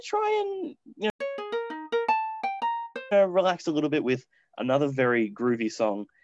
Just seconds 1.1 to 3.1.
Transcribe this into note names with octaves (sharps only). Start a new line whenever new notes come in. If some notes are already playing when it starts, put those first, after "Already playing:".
C#5
G#4
A#4
D#4
A#4
A5
G5
A#5
C5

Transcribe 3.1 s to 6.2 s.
know relax a little bit with another very groovy song.